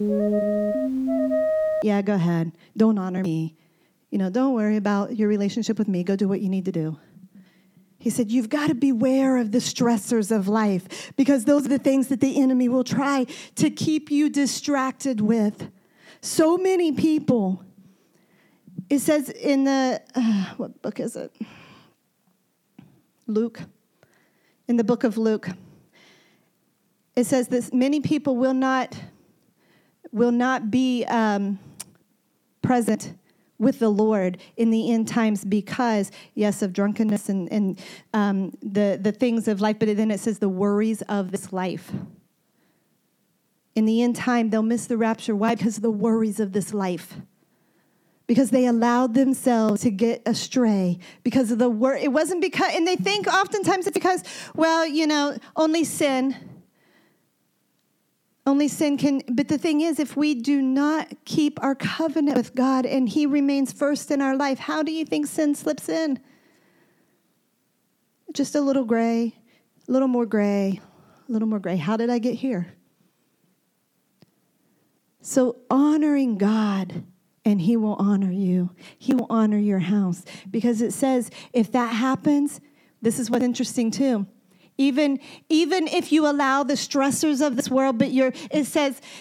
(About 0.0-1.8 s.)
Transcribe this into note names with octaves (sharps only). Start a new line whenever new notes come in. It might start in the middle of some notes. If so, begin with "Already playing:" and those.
Already playing: G#3
C#5
D#5
D#5
G#3
C4
E5
D#5
D#5